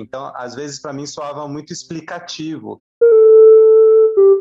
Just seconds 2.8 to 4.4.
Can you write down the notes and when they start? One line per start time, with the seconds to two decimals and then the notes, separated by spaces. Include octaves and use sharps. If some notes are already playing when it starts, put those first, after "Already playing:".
3.01 A#4
3.12 A4
4.17 G4